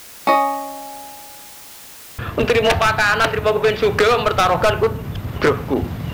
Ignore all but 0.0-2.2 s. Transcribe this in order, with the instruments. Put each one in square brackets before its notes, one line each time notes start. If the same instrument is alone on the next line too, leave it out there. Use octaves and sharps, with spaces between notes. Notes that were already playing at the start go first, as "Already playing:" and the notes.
[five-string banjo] C#4 D#5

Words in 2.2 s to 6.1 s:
terima pakanan, terima kepen suga, mempertaruhkan kudrohku.